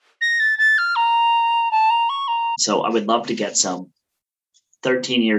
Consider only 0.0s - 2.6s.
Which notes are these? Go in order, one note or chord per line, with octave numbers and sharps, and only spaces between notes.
A#6
A6
A6
F6
A#5
A5
A#5
C#6
A#5